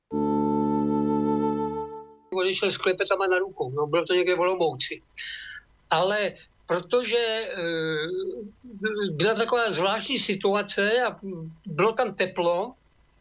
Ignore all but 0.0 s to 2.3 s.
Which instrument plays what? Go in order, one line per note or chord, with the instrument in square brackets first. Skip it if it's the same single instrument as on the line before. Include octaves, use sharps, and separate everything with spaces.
[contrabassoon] D2 [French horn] A4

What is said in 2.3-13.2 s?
odešel s klepetama na rukou. No, bylo to někde v Olomouci. Ale protože e, byla taková zvláštní situace a bylo tam teplo